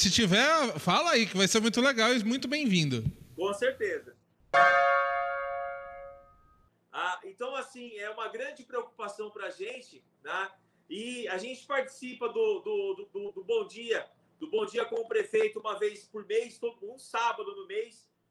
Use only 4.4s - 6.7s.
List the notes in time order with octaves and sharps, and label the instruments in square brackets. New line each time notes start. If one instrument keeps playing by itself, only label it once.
[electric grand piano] C#5 F5 C#6 D#6 G6 A6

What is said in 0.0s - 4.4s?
Se tiver, fala aí, que vai ser muito legal e muito bem-vindo. Com certeza.